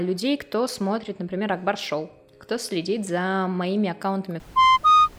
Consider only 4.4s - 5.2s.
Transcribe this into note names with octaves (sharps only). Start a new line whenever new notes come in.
C6
D#6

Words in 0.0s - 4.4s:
людей, кто смотрит, например, Акбар Шоу, кто следит за моими аккаунтами